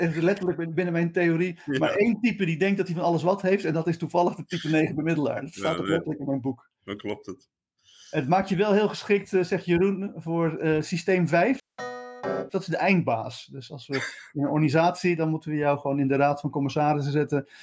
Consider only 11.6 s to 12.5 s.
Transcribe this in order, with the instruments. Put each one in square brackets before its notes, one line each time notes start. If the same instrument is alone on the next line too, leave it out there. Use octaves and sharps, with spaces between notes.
[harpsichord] B3 D#5
C2 F#2 E3